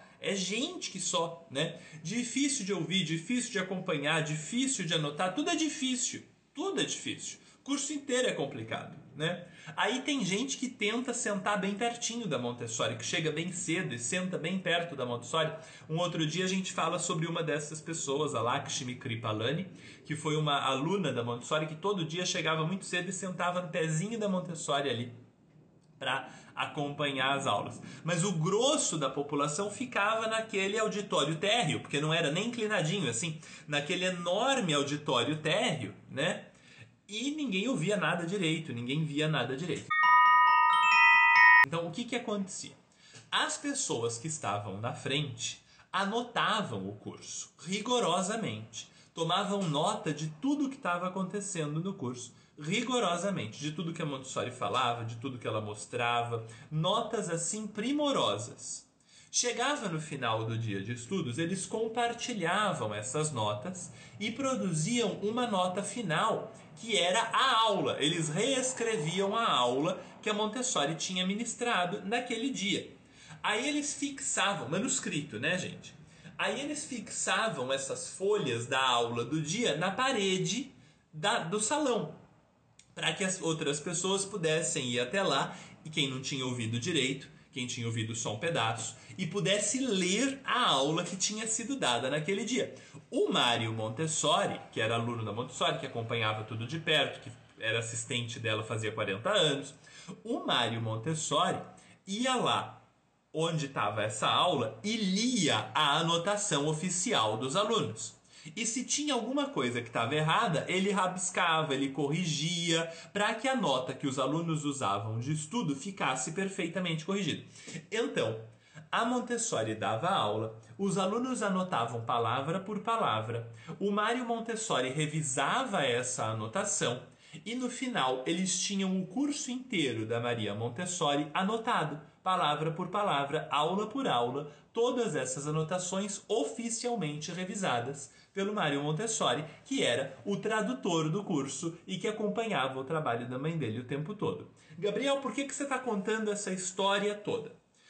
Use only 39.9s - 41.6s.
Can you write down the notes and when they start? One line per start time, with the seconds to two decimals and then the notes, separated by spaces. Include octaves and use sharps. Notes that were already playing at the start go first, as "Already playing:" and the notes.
Already playing: D#6 A#6 C#7
40.03 B5
40.26 B5
40.47 A#5
40.70 E6 G7
40.83 E7
40.91 A#5 B6 D#7
41.13 A#5
41.35 B5 A#6 C#7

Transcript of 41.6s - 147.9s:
Então, o que, que acontecia? As pessoas que estavam na frente anotavam o curso rigorosamente, tomavam nota de tudo que estava acontecendo no curso rigorosamente, de tudo que a Montessori falava, de tudo que ela mostrava, notas assim primorosas. Chegava no final do dia de estudos, eles compartilhavam essas notas e produziam uma nota final, que era a aula. Eles reescreviam a aula que a Montessori tinha ministrado naquele dia. Aí eles fixavam, manuscrito, né, gente? Aí eles fixavam essas folhas da aula do dia na parede da, do salão, para que as outras pessoas pudessem ir até lá e quem não tinha ouvido direito quem tinha ouvido só um pedaço, e pudesse ler a aula que tinha sido dada naquele dia. O Mário Montessori, que era aluno da Montessori, que acompanhava tudo de perto, que era assistente dela fazia 40 anos, o Mário Montessori ia lá onde estava essa aula e lia a anotação oficial dos alunos. E se tinha alguma coisa que estava errada, ele rabiscava, ele corrigia, para que a nota que os alunos usavam de estudo ficasse perfeitamente corrigida. Então, a Montessori dava aula, os alunos anotavam palavra por palavra, o Mário Montessori revisava essa anotação e no final eles tinham o curso inteiro da Maria Montessori anotado palavra por palavra, aula por aula, todas essas anotações oficialmente revisadas pelo Mário Montessori, que era o tradutor do curso e que acompanhava o trabalho da mãe dele o tempo todo. Gabriel, por que, que você está contando essa história toda?